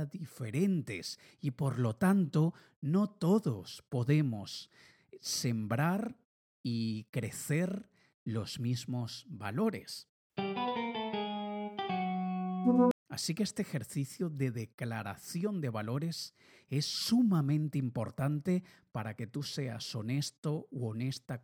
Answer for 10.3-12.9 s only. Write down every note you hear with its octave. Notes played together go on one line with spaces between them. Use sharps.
G3 G4
B3 B4
B4
A#3 A#4
A3 A4
G#3 G#4
G4
F#3 F#4
B3
B3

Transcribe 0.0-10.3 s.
diferentes y por lo tanto no todos podemos sembrar y crecer los mismos valores.